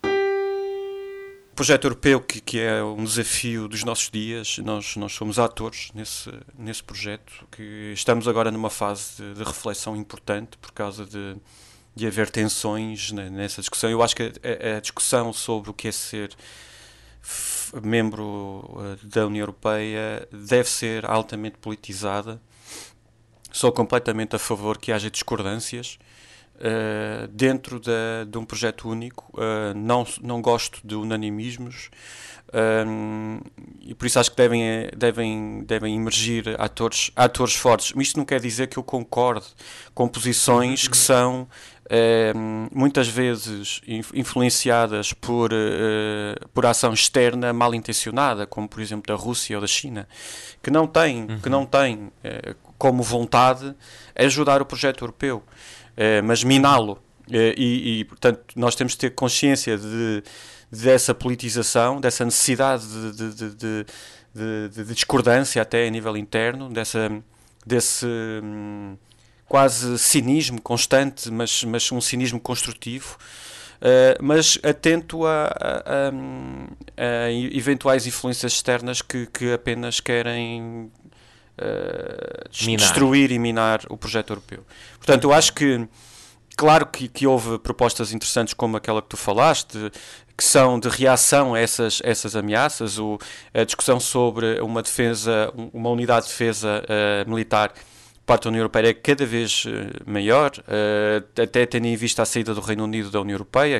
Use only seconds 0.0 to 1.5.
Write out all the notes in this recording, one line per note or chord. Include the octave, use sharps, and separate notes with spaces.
G4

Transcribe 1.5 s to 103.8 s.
projeto europeu, que, que é um desafio dos nossos dias, nós, nós somos atores nesse, nesse projeto, que estamos agora numa fase de, de reflexão importante por causa de, de haver tensões nessa discussão. Eu acho que a, a discussão sobre o que é ser membro eh, da União Europeia deve ser altamente politizada. Sou completamente a favor que haja discordâncias uh, dentro de, de, um projeto único. Uh, não, não gosto de unanimismos um, eh, e por isso acho que devem, devem, devem emergir atores, atores fortes. Mas isto não quer dizer que eu concorde com posições que são muitas vezes influenciadas por, uh, por ação externa mal intencionada, como por exemplo da Rússia ou da China, que não têm, uhum. que não têm uh, como vontade ajudar o projeto europeu. Eh, mas miná-lo. Eh, e, e, portanto, nós temos de ter consciência de, dessa politização, dessa necessidade de, de, de, de, discordância até a nível interno, dessa, desse hum, quase cinismo constante, mas, mas um cinismo construtivo. Uh, mas atento a, a, a, a, eventuais influências externas que, que apenas querem uh, destruir e minar o projeto europeu. Portanto, eu acho que, claro que, que houve propostas interessantes como aquela que tu falaste, que são de reação a essas, essas ameaças, o, a discussão sobre uma defesa, uma unidade de defesa uh, militar parte da União Europeia é cada vez eh, maior, uh, até tendo em vista a saída do Reino Unido da União Europeia,